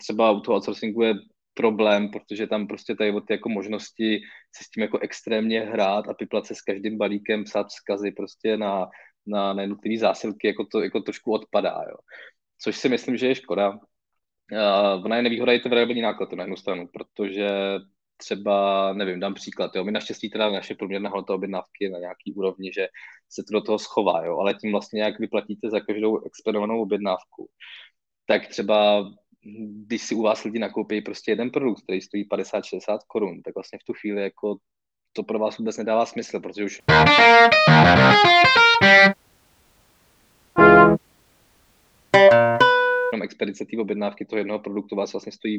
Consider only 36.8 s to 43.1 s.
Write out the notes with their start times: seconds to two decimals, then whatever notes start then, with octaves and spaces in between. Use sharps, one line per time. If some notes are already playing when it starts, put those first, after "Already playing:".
36.89 D#2
37.07 D4
37.18 A#3
37.52 D#5
37.67 D#2
37.84 F2
37.96 C2
38.11 G#4
38.25 F4
38.45 C5
38.57 A#4
38.83 G3
40.58 C#2 E3 G#3 F4
42.14 G3
42.31 A#2
42.60 B4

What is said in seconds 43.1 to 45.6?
jenom expedice té objednávky toho jednoho produktu vás vlastně stojí